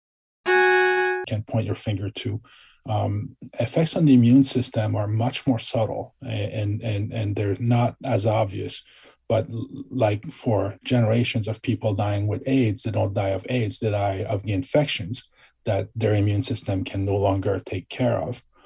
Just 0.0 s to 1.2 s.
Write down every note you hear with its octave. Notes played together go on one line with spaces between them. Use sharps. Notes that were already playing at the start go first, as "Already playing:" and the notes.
F#4 G#5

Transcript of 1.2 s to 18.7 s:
can point your finger to. um, effects on the immune system are much more subtle and, and, and they're not as obvious. But like for generations of people dying with AIDS, they don't die of AIDS, they die of the infections that their immune system can no longer take care of.